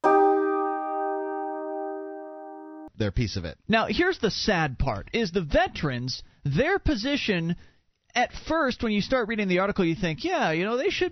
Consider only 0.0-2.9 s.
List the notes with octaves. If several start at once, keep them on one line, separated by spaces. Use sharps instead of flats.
D#4 G4